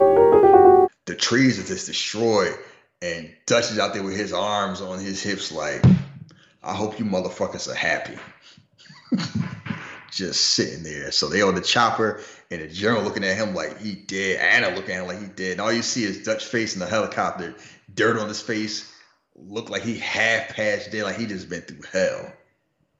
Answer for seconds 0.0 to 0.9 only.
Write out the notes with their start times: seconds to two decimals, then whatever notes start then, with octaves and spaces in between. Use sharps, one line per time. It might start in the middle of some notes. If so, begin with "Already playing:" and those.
Already playing: G4 C#5
0.16 A#4
0.32 G#4
0.43 G4
0.53 F#4
0.65 F#4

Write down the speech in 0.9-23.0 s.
The trees are just destroyed, and Dutch is out there with his arms on his hips, like, "I hope you motherfuckers are happy." just sitting there. So they on the chopper, and the general looking at him like he dead. Anna looking at him like he dead. And all you see is Dutch face in the helicopter, dirt on his face, look like he half passed dead, like he just been through hell.